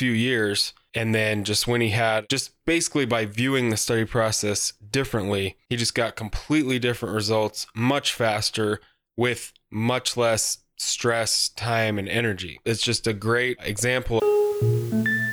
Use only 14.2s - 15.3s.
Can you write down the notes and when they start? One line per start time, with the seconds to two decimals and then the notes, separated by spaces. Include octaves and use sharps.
14.22 G#4
14.62 A#2
14.92 A3
15.06 A6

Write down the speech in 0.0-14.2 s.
few years. And then just when he had, just basically by viewing the study process differently, he just got completely different results much faster with much less stress, time, and energy. It's just a great example